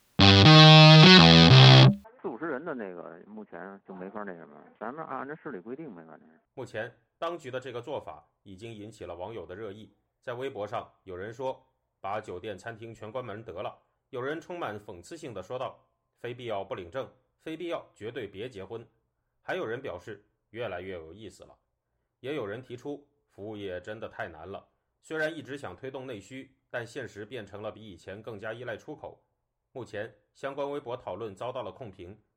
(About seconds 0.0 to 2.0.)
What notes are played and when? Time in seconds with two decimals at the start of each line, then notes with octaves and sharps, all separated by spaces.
0.20 G2
0.45 D#3
1.03 F#3
1.19 E2
1.50 C2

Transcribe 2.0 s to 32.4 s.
四五十人的那个目前就没法那什么，咱们按照市里规定呗，反正。目前当局的这个做法已经引起了网友的热议，在微博上有人说把酒店餐厅全关门得了，有人充满讽刺性的说道：“非必要不领证，非必要绝对别结婚。”还有人表示越来越有意思了。也有人提出，服务业真的太难了。虽然一直想推动内需，但现实变成了比以前更加依赖出口。目前，相关微博讨论遭到了控评，